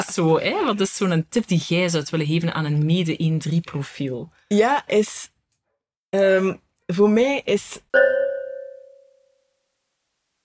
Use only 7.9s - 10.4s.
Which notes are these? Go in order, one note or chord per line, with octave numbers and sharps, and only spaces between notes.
C5 C#5 D#5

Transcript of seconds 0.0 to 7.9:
is zo, hè? wat is zo'n tip die jij zou willen geven aan een mede 1-3 profiel? Ja, is... Um, voor mij is...